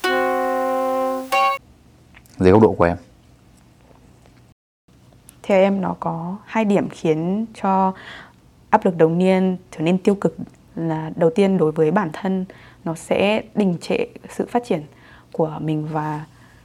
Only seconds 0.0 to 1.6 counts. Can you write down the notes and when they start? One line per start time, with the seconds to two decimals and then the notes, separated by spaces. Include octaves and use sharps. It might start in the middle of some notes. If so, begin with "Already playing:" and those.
0.04 C4 F#4
1.32 C#5 G5